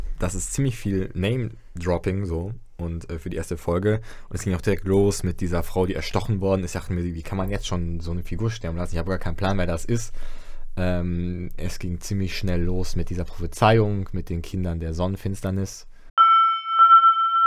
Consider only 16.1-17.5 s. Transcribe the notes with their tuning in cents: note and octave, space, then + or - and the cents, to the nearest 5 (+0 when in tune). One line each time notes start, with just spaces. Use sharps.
E6 +25
E6 +35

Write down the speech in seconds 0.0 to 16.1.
das ist ziemlich viel Name-Dropping so und äh, für die erste Folge. Und es ging auch direkt los mit dieser Frau, die erstochen worden ist. Ich dachte mir, wie kann man jetzt schon so eine Figur sterben lassen? Ich habe gar keinen Plan, wer das ist. Ähm, es ging ziemlich schnell los mit dieser Prophezeiung, mit den Kindern der Sonnenfinsternis.